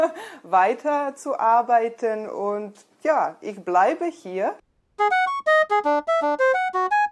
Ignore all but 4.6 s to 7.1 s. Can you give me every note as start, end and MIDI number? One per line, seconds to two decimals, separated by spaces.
4.99 5.08 68
5.11 5.25 78
5.27 5.39 85
5.47 5.62 75
5.70 5.79 68
5.85 5.99 62
6.08 6.20 76
6.22 6.34 62
6.39 6.52 72
6.54 6.68 78
6.74 6.86 66
6.91 7.05 80